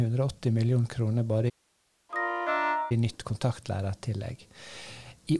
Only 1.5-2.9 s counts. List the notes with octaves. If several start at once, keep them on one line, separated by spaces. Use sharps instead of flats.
F4 A#4 D5 B5 D#6 A#6
D4 D#5 E5 A#5 E6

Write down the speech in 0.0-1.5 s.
180 millioner kroner bare